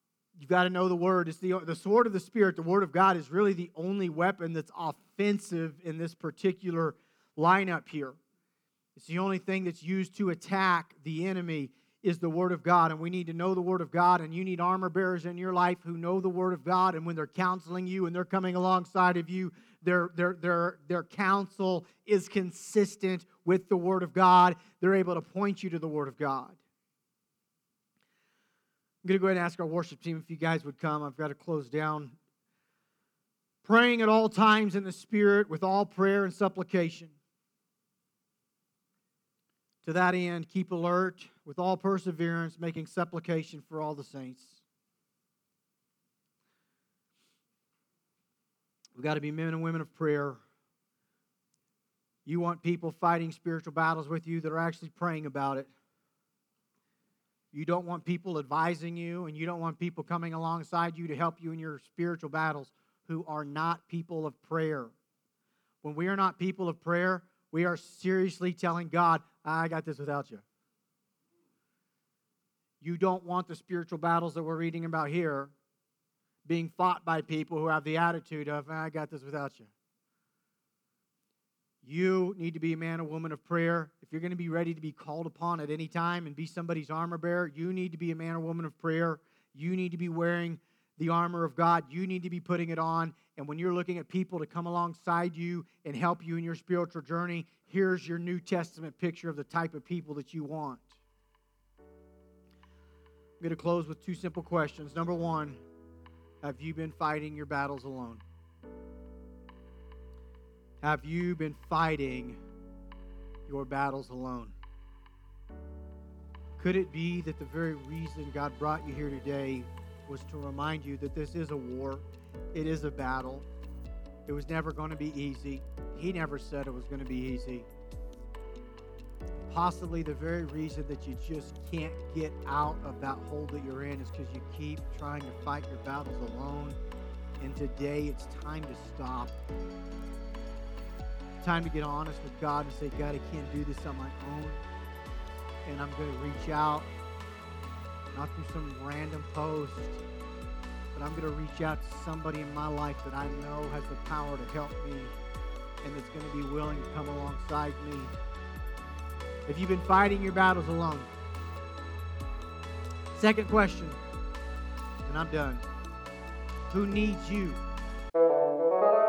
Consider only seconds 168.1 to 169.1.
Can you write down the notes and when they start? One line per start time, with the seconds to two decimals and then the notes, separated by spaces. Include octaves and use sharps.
168.14 E3
168.29 D3
168.58 E3
168.71 F#3
168.81 G#3
168.92 A3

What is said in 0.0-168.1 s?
You've got to know the word. It's the, the sword of the Spirit, the word of God, is really the only weapon that's offensive in this particular lineup here. It's the only thing that's used to attack the enemy is the word of God. And we need to know the word of God. And you need armor bearers in your life who know the word of God. And when they're counseling you and they're coming alongside of you, their, their, their, their counsel is consistent with the word of God. They're able to point you to the word of God. I'm going to go ahead and ask our worship team if you guys would come. I've got to close down. Praying at all times in the Spirit with all prayer and supplication. To that end, keep alert with all perseverance, making supplication for all the saints. We've got to be men and women of prayer. You want people fighting spiritual battles with you that are actually praying about it. You don't want people advising you, and you don't want people coming alongside you to help you in your spiritual battles who are not people of prayer. When we are not people of prayer, we are seriously telling God, I got this without you. You don't want the spiritual battles that we're reading about here being fought by people who have the attitude of, I got this without you. You need to be a man or woman of prayer. If you're going to be ready to be called upon at any time and be somebody's armor bearer, you need to be a man or woman of prayer. You need to be wearing the armor of God. You need to be putting it on. And when you're looking at people to come alongside you and help you in your spiritual journey, here's your New Testament picture of the type of people that you want. I'm going to close with two simple questions. Number one, have you been fighting your battles alone? Have you been fighting your battles alone? Could it be that the very reason God brought you here today was to remind you that this is a war? It is a battle. It was never going to be easy. He never said it was going to be easy. Possibly the very reason that you just can't get out of that hole that you're in is because you keep trying to fight your battles alone. And today it's time to stop time to get honest with God and say, God, I can't do this on my own. And I'm going to reach out, not through some random post, but I'm going to reach out to somebody in my life that I know has the power to help me and that's going to be willing to come alongside me. If you've been fighting your battles alone, second question, and I'm done. Who needs you?